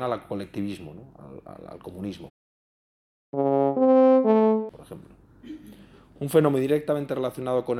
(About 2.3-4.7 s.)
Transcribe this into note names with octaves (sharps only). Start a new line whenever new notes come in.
C#3
C4
A3